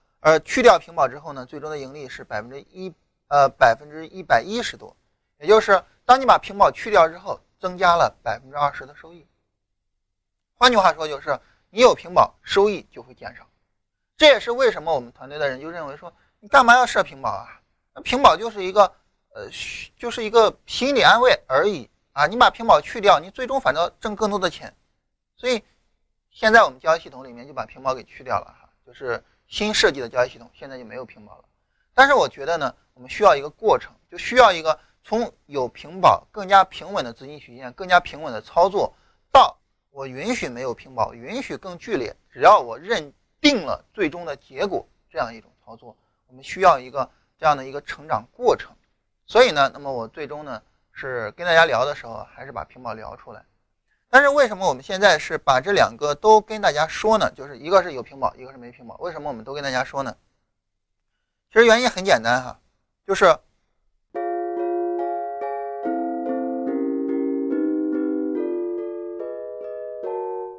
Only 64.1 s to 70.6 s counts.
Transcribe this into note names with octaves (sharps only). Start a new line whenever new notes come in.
F4 G#4 C#5 F5
F4 G#4 C#5 F5
G#4 C#5 F5 G#5
G#4 C#5 F5 G#5
C4 E4 A4 C5 F5
C4 E4 A4 C5 F5
C#4 E4 G4 A#4
C#4 E4 G4 A#4
C4 D#4 G4 B4
C4 D#4 G4 B4
F4 A4 D5
F4 A4 D5
G#4 B4 D#5
G#4 B4 D#5
F#4 A#4 C#5 F#5 A5